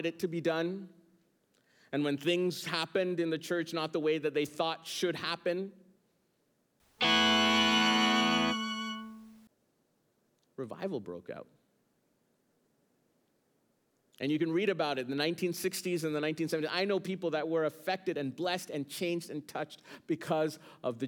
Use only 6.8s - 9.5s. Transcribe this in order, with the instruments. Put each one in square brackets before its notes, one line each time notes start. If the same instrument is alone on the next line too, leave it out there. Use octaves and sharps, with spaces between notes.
[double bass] A3 [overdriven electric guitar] B3 E4 [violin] C#6 F#6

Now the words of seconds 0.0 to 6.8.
it to be done, and when things happened in the church not the way that they thought should happen,